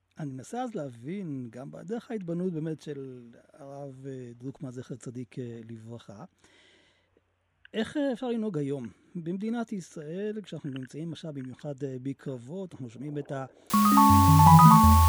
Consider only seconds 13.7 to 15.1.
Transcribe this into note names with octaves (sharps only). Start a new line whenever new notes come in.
G#3 C#6
D#6
C#4
A5 C#6
F#2
D#3
A5
E3 G#5 B5
B5 D#6
A3
A5 C#6
E2